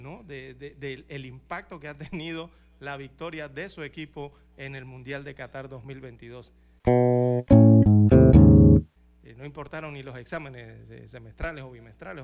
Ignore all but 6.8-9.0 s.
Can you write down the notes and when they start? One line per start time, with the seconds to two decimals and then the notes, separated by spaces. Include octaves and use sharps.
6.87 B2
7.51 A2 C#4
7.86 G#2
8.12 D#2 A2 C3
8.33 D#2 G#2 C#3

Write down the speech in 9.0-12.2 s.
Eh, no importaron ni los exámenes eh, semestrales o bimestrales